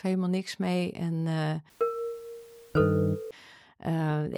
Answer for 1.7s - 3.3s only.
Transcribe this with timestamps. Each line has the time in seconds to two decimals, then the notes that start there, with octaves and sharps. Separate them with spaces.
1.81 A#4
2.75 G2 D#3 A4 B4 C5